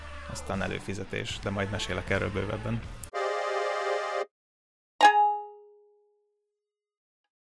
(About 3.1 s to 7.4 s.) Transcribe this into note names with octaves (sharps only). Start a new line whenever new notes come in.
G4 G#4 C5 D5 D#5 F5
G#4 G#5 A#5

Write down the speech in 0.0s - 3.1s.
aztán előfizetés, de majd mesélek erről bővebben.